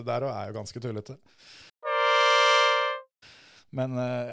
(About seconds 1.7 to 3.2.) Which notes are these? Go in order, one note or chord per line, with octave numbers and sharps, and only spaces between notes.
A#4 C5 D5